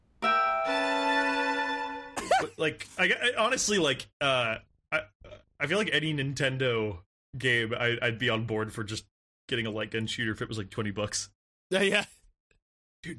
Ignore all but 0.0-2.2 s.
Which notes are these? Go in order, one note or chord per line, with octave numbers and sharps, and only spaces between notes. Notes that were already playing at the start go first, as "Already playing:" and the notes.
A#4 E5 G5
C#4 B4 A5 A6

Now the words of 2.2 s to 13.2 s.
like I, I honestly like uh, I I feel like any Nintendo game I, I'd be on board for just getting a light gun shooter if it was like twenty bucks. Yeah, yeah. Dude,